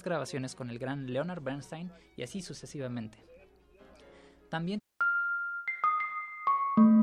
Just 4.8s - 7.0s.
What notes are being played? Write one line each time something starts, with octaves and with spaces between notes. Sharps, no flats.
F6
C7
D#6
C7
C#6
A3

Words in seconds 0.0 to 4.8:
grabaciones con el gran Leonard Bernstein y así sucesivamente. También